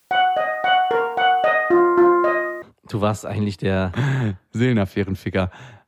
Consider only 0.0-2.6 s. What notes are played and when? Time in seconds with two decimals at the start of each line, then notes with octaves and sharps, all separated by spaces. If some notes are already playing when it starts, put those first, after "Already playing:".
0.11 F#5
0.37 D#5
0.64 F#5
0.91 A#4
1.17 F#5
1.44 D#5
1.70 F4
1.98 F4
2.24 D#5